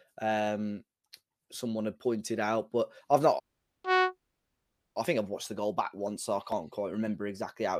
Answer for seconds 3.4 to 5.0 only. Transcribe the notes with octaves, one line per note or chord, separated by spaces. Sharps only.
F#4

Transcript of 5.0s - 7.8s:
I think I've watched the goal back once, so I can't quite remember exactly how